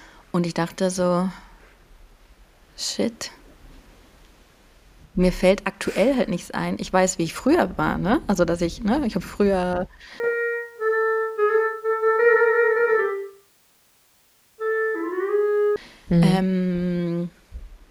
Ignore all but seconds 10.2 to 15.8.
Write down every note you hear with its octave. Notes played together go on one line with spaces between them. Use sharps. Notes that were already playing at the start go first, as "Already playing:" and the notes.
Already playing: A#4
A4
G#4
A4
A4
A4
A#4
A4
A#4
A4
A#4
A4
A#4
A4
G4
A4
E4
F4
F#4
G4
G#4